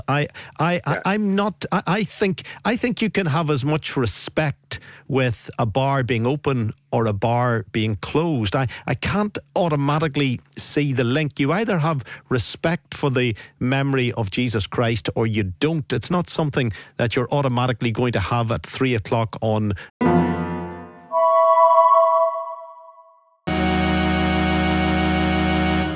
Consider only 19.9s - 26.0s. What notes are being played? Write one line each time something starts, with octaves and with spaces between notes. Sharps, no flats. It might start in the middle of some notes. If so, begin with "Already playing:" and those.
F2 B3
E5 B5 C#6
D#2 F#3